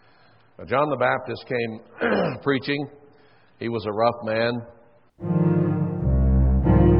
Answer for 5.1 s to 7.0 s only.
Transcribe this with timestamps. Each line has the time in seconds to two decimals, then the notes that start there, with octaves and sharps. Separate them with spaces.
5.23 G#2 D3 D#3 F3
5.98 C2
6.63 C2 G#2 D#3 F3